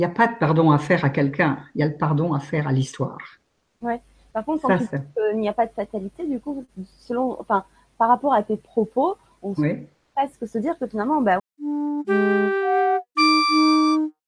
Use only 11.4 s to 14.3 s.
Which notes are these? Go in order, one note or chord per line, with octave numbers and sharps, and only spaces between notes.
D4
G#3 G4
F#5
D#4 D6
D#4